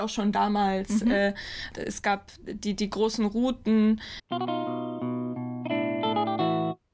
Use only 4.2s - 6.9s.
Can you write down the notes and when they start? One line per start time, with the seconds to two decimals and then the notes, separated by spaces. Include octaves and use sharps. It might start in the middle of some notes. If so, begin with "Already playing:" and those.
4.31 B2 F4
4.41 F#4
4.48 D#4 F4
4.67 B2
5.02 B2
5.36 B2
5.66 D#4
5.70 A2 D4 E4
6.03 A2 A4
6.16 G#4
6.27 G4
6.39 E3 E4 F#4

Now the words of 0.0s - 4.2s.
auch schon damals. Mhm. Äh, es gab die, die großen Routen.